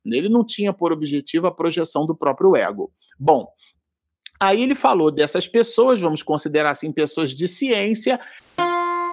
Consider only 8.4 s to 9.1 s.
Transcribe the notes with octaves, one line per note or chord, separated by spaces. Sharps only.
F4